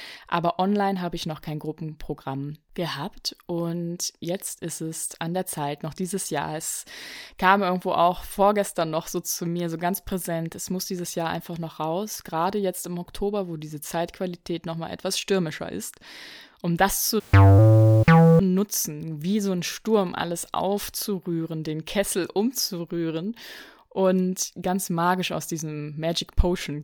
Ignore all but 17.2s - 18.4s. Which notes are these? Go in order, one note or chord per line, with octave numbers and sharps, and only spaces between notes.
G2
A2
E3